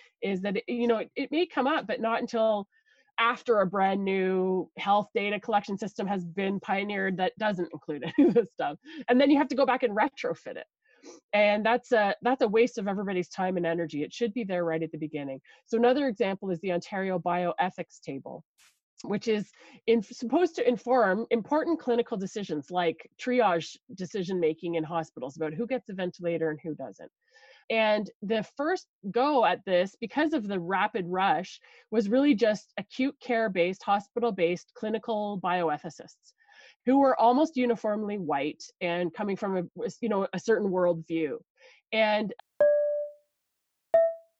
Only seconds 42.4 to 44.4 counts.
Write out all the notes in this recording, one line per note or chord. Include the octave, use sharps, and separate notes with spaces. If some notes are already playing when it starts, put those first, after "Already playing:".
D5
E5